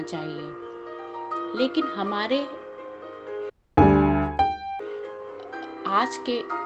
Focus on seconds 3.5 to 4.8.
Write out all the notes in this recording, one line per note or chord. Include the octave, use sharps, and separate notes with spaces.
D2 D3 G3 G#5
G5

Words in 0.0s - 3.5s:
चाहिए। लेकिन हमारे